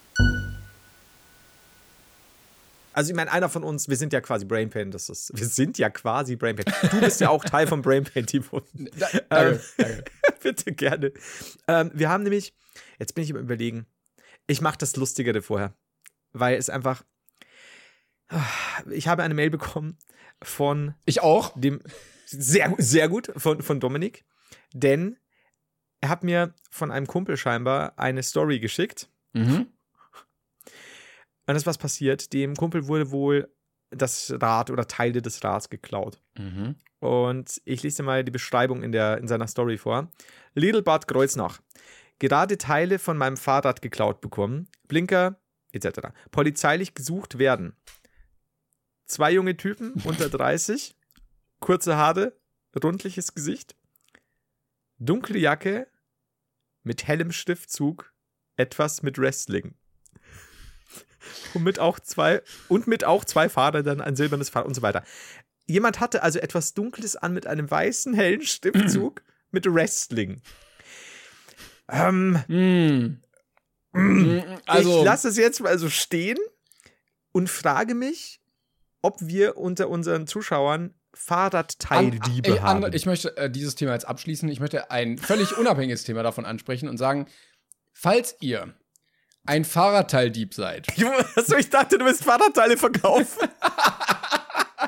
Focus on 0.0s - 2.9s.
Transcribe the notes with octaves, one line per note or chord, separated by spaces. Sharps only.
G1 F#6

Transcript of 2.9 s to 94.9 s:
Also ich meine, einer von uns, wir sind ja quasi Brainpain, das ist, wir sind ja quasi Brainpain. Du bist ja auch Teil vom Brainpain-Team. danke, ähm, danke. bitte gerne. Ähm, wir haben nämlich, jetzt bin ich im Überlegen, ich mache das Lustigere vorher, weil es einfach, ich habe eine Mail bekommen von ich auch dem sehr sehr gut von von Dominik, denn er hat mir von einem Kumpel scheinbar eine Story geschickt. Mhm. Und es ist was passiert. Dem Kumpel wurde wohl das Rad oder Teile des Rads geklaut. Mhm. Und ich lese dir mal die Beschreibung in, der, in seiner Story vor. Little Bad Kreuznach. Gerade Teile von meinem Fahrrad geklaut bekommen. Blinker etc. Polizeilich gesucht werden. Zwei junge Typen unter 30. Kurze Haare. Rundliches Gesicht. Dunkle Jacke. Mit hellem Schriftzug. Etwas mit Wrestling und mit auch zwei und mit auch zwei Fahrrädern, ein silbernes Fahrrad und so weiter. Jemand hatte also etwas Dunkles an mit einem weißen, hellen Stiftzug mit Wrestling. Ähm, mm. Mm. Also, ich lasse es jetzt mal so stehen. und frage mich, ob wir unter unseren Zuschauern Fahrradteildiebe An, haben. ich möchte äh, dieses Thema jetzt abschließen. Ich möchte ein völlig unabhängiges Thema davon ansprechen und sagen, falls ihr ein Fahrradteildieb seid. Achso, ich dachte, du willst Fahrradteile verkaufen.